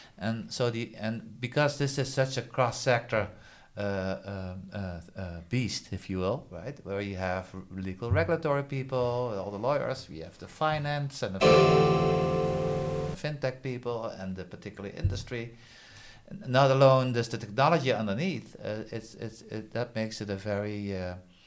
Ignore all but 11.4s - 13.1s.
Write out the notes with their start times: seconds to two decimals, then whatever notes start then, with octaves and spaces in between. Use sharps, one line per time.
11.41 A1 F2 D3 C4 G4 E5